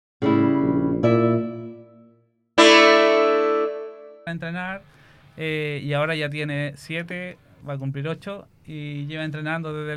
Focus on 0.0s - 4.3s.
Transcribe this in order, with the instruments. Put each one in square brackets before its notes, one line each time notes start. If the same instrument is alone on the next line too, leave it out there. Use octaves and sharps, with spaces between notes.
[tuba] A2 [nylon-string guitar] C#3 G3 E4
[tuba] A#1
[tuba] A#2 [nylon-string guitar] E4 D5 E5
[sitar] A3 D4 E4